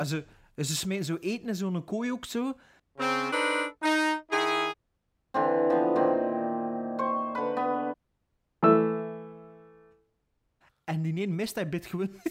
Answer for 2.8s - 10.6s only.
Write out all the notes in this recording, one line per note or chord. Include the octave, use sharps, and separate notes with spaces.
C#3 C4
D4 D#4 A4 B4 C5
D#4
D#3 E4 G#4
D3 E3 C4
F3 B3
A#2 D#3 C4
C5 C#6
D3 B4
B3
E3 A3 E6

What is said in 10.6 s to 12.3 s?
En die een mist, hij bit gewoon